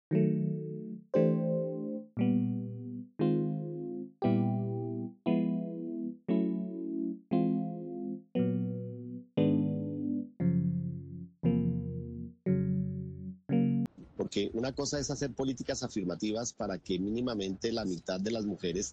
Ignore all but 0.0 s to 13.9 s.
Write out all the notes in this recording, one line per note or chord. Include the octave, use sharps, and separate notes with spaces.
D#3 F#3 A3
E3 A3 D4 G4 C5
A#2 G3 B3
D#3 G#3 C4 F4
A#2 G3 B3 E4 G4
F3 G#3 B3 E4
F#3 A3 C#4 E4
E3 G#3 C4 F4
A#2 F#3 B3
G#2 D#3 G#3 B3 D4
F#2 C#3 F3
E2 C3 F3 A#3
F2 C#3 F#3
C#3 F#3 A#3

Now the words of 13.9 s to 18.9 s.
porque una cosa es hacer políticas afirmativas para que mínimamente la mitad de las mujeres